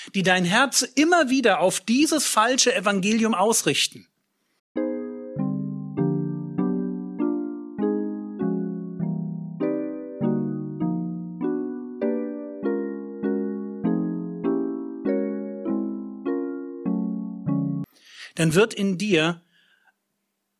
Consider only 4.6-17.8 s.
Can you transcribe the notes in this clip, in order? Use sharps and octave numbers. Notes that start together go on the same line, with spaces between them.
B3 D#4 G#4 C5
D3 G3 C4
D3 F3 A#3 D4 G4
F#3 B3 D4 G4
A#3 D4 F4
G#3 C4 D#4 G#4
F3 G#3 C#4 F#4
E3 G3 A#3
C4 D#4 G4 B4 D5
D3 G3 A#3 D#4 F#4
F3 A#3 D#4
B3 D4 F#4
A#3 D4 G4 B4 D5
G#3 C#4 F4 A#4
G#3 C#4 F#4 A#4
F3 A3 C4 D#4 G#4
A#3 C#4 E4 G4
G#3 C#4 F#4 A#4 C#5
G#3 C4 E4
C#4 F4 A#4
F#3 A3 C#4
D3 F3 G#3 C#4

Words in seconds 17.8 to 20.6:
dann wird in dir